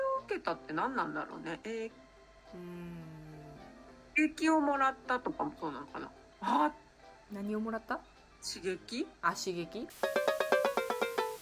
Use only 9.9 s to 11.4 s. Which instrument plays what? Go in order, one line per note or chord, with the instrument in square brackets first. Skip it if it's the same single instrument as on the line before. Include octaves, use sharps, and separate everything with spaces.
[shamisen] C#5 D#5
C5 D5
C#5 D#5
C#5 D#5
C5 D5
B4 C#5
A#4 C5
A4 B4
A#4 C5
A4 B4